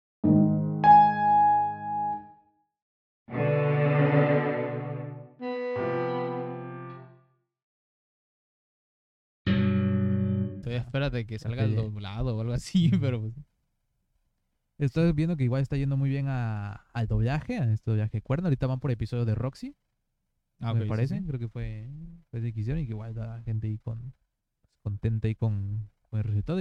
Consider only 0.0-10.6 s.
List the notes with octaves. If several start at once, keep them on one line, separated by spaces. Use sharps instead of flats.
G#2 D#3
G#5
B2 D3
B3
C3 F3
G2 B2 F#3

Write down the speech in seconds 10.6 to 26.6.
Sí, ya. espérate que salga el doblado o algo así, pero pues, Estoy viendo que igual está yendo muy bien a, al doblaje, a este doblaje cuerno. Ahorita van por episodio de Roxy, ah, me ok, sí, parece. sí. Creo que fue, fue ese que hicieron y que igual la gente ahí con, contenta ahí con, con el resultado.